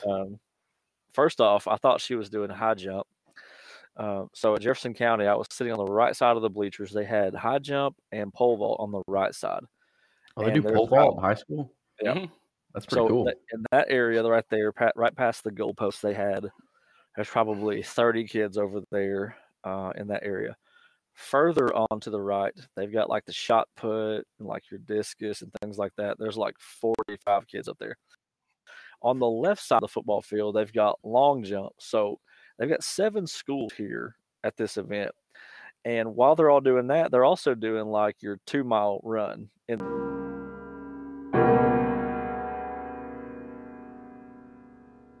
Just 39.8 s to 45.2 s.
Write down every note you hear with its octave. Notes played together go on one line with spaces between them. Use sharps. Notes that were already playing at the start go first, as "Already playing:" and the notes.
Already playing: C#2 C#3 G3 A#3
C#2 B2 G3 A#3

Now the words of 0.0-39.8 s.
Um, first off, I thought she was doing high jump. Uh, so at Jefferson County, I was sitting on the right side of the bleachers. They had high jump and pole vault on the right side. Oh, they And do pole vault in high school. Yeah. Mhm. That's pretty so cool. that- in that area right there, right past the goalpost, they had there's probably 30 kids over there uh, in that area. Further on to the right, they've got like the shot put and like your discus and things like that. There's like 45 kids up there. On the left side of the football field, they've got long jump. So they've got seven schools here at this event. And while they're all doing that, they're also doing like your two mile run in